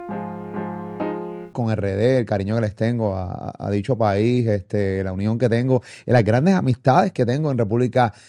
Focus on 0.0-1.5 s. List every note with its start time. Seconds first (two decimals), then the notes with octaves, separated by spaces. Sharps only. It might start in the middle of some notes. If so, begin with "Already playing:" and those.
Already playing: F4
0.09 G#2 F3 G#3
0.54 G#2 F3 G#3
1.00 F3 G#3 D#4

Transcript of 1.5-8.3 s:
Con RD, el cariño que les tengo a, dicho país, este, la unión que tengo, las grandes amistades que tengo en República